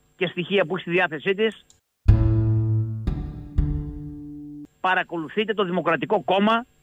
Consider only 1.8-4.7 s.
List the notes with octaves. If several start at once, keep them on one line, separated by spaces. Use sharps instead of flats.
A2
D3
D3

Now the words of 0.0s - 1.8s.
και στοιχεία που έχει στη διάθεσή της,